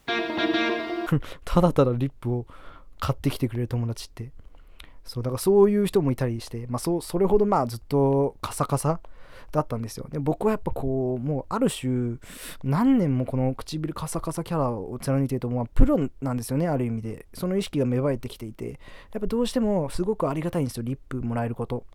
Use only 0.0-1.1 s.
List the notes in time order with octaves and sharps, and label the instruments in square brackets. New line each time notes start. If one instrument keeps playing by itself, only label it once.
[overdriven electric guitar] A#3 [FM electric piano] F4
[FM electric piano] E4
D#4
[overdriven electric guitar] A#3 [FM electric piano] E4
[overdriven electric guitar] A#3
[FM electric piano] F4
E4
F4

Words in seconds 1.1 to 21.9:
ただただリップを買ってきてくれる友達って。そう、だからそういう人もいたりして、まあそ、それほどまあずっとカサカサだったんですよ。で、僕はやっぱこう、もうある種、何年もこの唇カサカサキャラを貫いてると、まあ、プロなんですよね、ある意味で。その意識が芽生えてきていて、やっぱどうしてもすごくありがたいんですよ、リップもらえること。